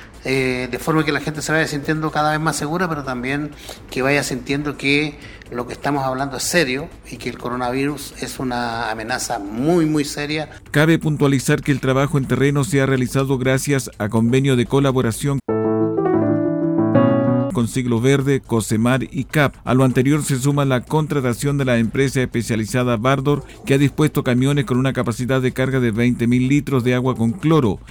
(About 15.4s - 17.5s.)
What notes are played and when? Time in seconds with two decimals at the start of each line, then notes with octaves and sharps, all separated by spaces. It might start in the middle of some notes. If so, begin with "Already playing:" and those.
15.48 A2 A4
15.64 A2
15.80 E3
15.97 E3 G4
16.05 F#4
16.13 A2 E4
16.22 D4
16.29 E3
16.45 E3
16.62 E3
16.78 A2
16.95 B2 C#4
17.11 B2
17.27 B2